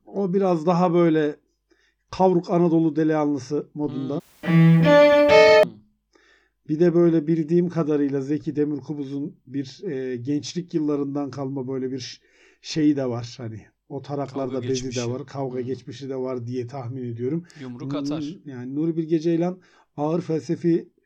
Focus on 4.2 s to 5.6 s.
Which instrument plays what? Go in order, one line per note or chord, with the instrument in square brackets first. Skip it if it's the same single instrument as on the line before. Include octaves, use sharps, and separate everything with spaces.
[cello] E3
D4
A4 D#5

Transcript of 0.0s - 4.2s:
o biraz daha böyle kavruk Anadolu delihanlısı modundan.